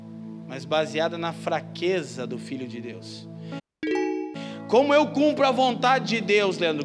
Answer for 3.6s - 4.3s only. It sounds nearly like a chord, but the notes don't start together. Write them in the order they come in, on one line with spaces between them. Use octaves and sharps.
D#4 A4 F#4 G#5